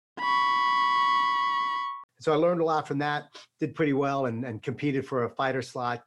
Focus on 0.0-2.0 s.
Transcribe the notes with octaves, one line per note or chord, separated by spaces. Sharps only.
B5 C#6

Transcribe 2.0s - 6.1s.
so I learned a lot from that. Did pretty well and, and competed for a fighter slot.